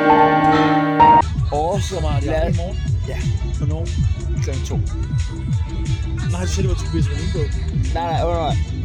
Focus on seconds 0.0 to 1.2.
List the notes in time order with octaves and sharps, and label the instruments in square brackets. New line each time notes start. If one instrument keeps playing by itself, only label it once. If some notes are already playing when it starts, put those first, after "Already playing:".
Already playing: [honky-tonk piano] D#3 D4 [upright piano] A#4 G5
[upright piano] A5
A#5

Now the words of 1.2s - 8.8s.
Kommer det lad- i morgen? Ja, Hvornår? klokken to. Nej, du sagde, det var Tobias på. Nej, nej, nej, nej.